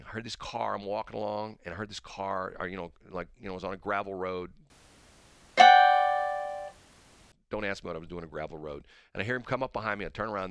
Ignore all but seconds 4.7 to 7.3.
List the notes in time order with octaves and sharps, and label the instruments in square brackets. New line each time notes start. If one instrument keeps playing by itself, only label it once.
[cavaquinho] C5 D5 F#5 G5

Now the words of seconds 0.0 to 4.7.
I heard this car. I'm walking along, and I heard this car. Or, you know, like you know, it was on a gravel road.